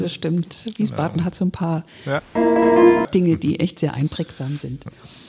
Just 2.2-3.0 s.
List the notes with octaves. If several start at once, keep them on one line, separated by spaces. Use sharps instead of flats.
A#3 E4
E4
A#3
F4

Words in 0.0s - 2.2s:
Das stimmt. Wiesbaden genau. hat so ein paar ja.